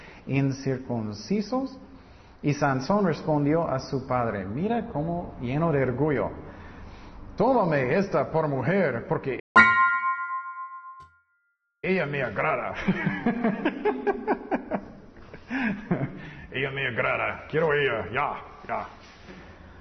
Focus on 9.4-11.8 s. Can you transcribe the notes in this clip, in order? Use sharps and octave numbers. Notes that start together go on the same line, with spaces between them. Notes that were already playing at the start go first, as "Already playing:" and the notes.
C6 F6 A#6 B6 C#7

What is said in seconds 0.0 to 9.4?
incircuncisos. Y Sansón respondió a su padre, mira cómo lleno de orgullo, tómame esta por mujer, porque